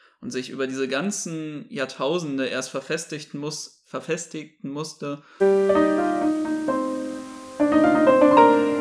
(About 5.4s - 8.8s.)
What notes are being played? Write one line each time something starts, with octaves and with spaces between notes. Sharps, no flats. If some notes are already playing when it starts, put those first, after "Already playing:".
Already playing: G3 G4
D5
D#4 D#5
F4
D#4
D#4
C4 C5
D4 D5
D#4 D#5
F4 F5
D#4 D#5
C4 C5
D4 D5
C6
A#4 A#5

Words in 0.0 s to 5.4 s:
und sich über diese ganzen Jahrtausende erst verfestigen, muss, verfestigen musste,